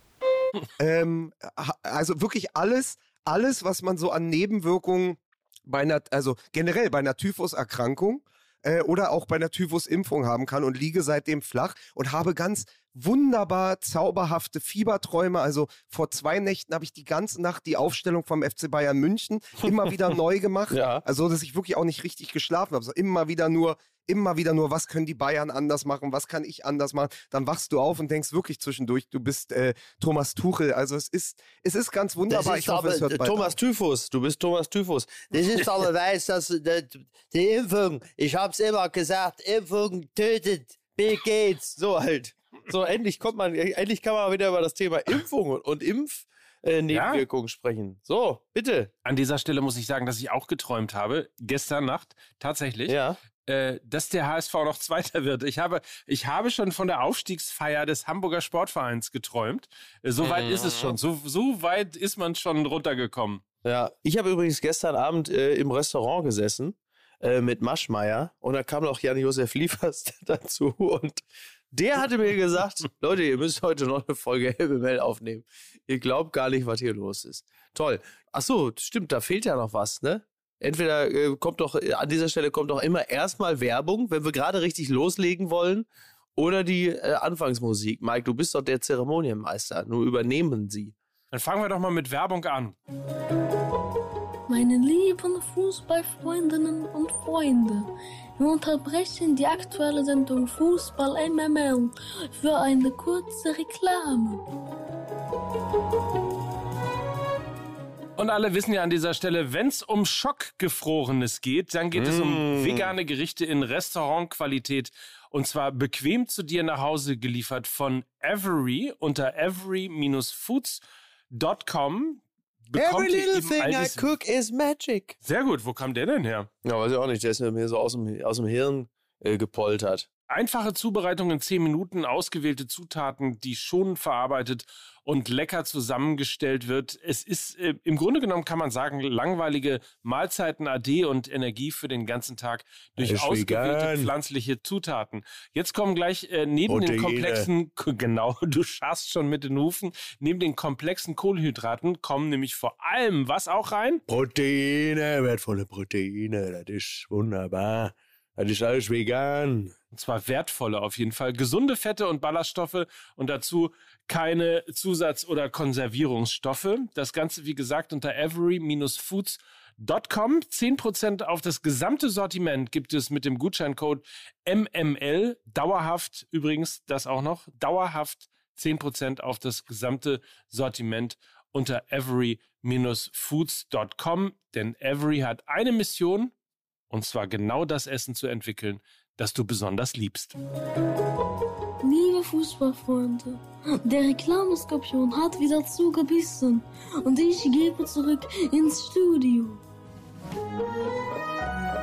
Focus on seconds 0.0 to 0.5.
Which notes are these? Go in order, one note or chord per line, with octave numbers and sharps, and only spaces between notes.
C5